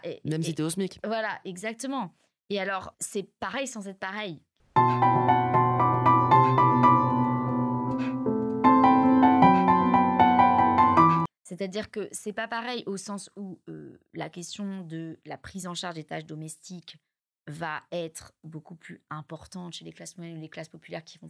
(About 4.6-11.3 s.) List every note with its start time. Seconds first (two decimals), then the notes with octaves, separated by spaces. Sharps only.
4.76 B2 A5 C6
5.02 G5 B5
5.15 B2
5.28 F#5 A5
5.54 B2 A5 C6
5.79 B5 D6
5.93 B2
6.06 B5 D6
6.31 C3 A5 C6
6.58 B5 D6
6.70 B3
6.83 B5 D6
7.10 B3
7.48 B3
7.87 C4
8.26 A3
8.64 C4 A5 C6
8.84 G5 B5
9.03 C4
9.23 F#5 A5
9.42 F#3 G5 B5
9.68 A5 C6
9.81 B3
9.94 G5 B5
10.19 B3 F#5 A5
10.39 G5 B5
10.58 B3 G5 B5
10.78 A5 C6
10.97 E3 B5 D6